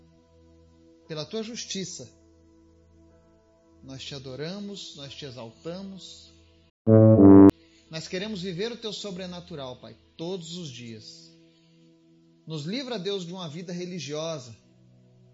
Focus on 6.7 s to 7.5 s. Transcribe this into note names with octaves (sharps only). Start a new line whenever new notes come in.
A2
G2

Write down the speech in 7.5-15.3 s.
nós queremos viver o teu sobrenatural, Pai, todos os dias. Nos livra, Deus, de uma vida religiosa,